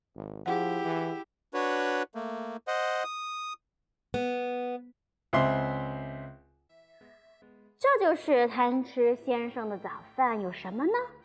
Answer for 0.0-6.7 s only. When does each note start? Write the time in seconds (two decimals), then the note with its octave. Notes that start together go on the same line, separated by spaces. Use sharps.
0.16 G#1
0.46 F3 E4 G4 G#4 F#5
0.84 E3
1.54 D4 F#4 B4 C#5
2.15 A3 A#3
2.68 C5 D#5 F#5
3.04 D#6
4.14 B3
5.33 C#2 C4 E5 C6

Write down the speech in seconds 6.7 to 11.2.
这就是贪吃先生的早饭，有什么呢？